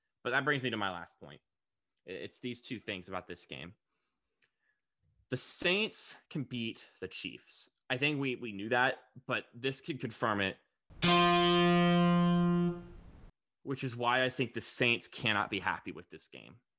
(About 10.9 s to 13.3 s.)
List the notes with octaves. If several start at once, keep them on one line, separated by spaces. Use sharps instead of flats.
F3 F4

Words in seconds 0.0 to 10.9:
But that brings me to my last point. It's these two things about this game the Saints can beat the Chiefs. I think we we knew that, but this could confirm it,